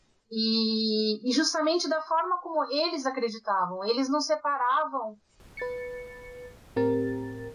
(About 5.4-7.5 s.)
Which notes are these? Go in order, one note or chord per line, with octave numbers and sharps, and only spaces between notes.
B4 A6 C#7
A2 C4 G4 A#4 A6